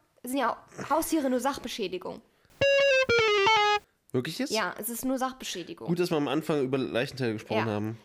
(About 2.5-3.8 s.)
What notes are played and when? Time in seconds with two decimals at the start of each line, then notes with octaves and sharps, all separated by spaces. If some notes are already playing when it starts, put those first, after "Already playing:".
2.62 C#5
2.80 C#5
2.91 C5
3.10 A#4
3.19 A4
3.28 G#4
3.38 G4
3.47 A4
3.56 G#4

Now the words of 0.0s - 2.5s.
sind ja Haustiere nur Sachbeschädigung.